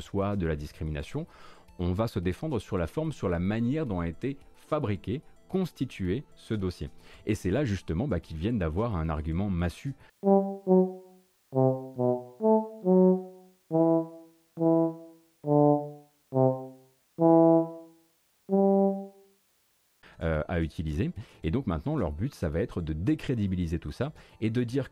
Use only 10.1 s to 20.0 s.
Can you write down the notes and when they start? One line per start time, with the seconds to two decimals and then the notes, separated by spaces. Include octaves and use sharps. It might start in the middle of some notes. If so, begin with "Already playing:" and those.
10.24 G3
10.68 F#3
11.55 C3
11.98 B2
12.43 A3
12.85 F#3
13.72 E3
14.60 E3
15.46 D3
16.34 C3
17.20 E3
18.51 G3